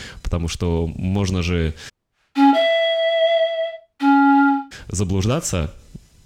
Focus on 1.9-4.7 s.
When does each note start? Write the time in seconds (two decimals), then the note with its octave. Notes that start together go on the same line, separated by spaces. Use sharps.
2.36 C#4
2.54 E5
4.00 C#4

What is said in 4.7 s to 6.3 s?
заблуждаться